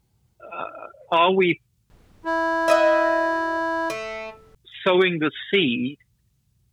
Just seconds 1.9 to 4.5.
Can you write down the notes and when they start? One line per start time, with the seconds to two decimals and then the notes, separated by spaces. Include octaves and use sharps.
2.25 E4
2.68 F#4 D#5 E5
3.90 A3